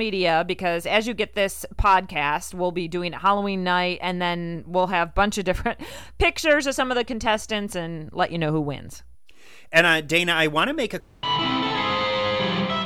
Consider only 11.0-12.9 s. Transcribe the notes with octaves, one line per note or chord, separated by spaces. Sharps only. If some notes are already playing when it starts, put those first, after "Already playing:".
D3 B5
C4 E4
D3 A4
G#4 C5
F3 G3
E5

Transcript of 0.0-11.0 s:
media because as you get this podcast, we'll be doing Halloween night and then we'll have a bunch of different pictures of some of the contestants and let you know who wins. And uh, Dana, I want to make a